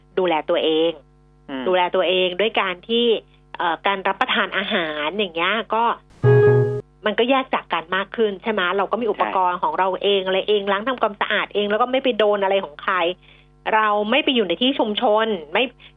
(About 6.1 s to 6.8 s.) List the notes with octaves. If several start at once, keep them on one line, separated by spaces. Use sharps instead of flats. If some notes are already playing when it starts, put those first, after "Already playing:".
B2 G#4
B2